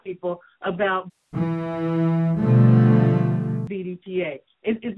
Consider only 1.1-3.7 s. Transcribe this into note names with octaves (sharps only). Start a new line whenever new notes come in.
E3
B2 D3 F3 G3 A3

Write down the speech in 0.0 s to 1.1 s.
people about